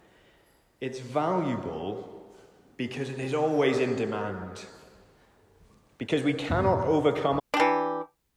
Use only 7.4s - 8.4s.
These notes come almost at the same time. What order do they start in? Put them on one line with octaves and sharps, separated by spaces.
D4 G4 E3